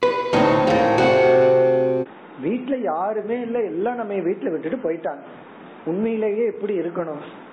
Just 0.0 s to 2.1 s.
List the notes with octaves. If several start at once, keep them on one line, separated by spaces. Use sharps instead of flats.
B4
D2 A2 C4 D#4 C#5 C#6
D#2 A2 G#3 A#3 A#5
C3 A3 F#4 F#5